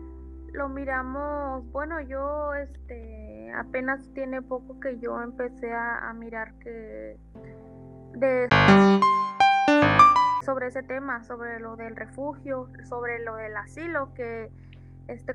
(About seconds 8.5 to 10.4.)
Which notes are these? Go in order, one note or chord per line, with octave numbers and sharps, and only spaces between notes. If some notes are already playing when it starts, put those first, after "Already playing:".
G1
G3
C6
G5
D4
G#1
D6
B5